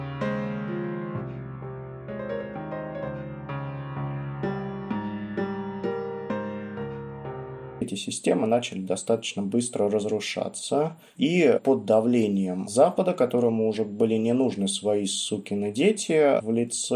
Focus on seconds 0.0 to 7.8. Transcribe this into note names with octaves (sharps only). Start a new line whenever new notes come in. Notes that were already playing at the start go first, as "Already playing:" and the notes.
Already playing: D#2 C#3
G#3 C5
F3
C2
C3
G#3 C#5
C5
A#4 C#5
A#4 C#5
D#3
C5 D#5
C#5
C#2 C5
C#3
C#2
G3
G#2
G3
G3 A#4
G#2 C5
C#2 A#4
C3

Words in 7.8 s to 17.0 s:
эти системы начали достаточно быстро разрушаться, и под давлением Запада, которому уже были не нужны свои сукины дети в лице